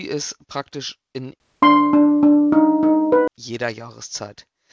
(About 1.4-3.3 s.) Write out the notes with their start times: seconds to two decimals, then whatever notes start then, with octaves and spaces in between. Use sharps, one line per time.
1.62 D4 C6
1.93 D4
2.23 D4
2.52 D#4
2.83 D#4
3.12 B4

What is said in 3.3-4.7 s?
jeder Jahreszeit.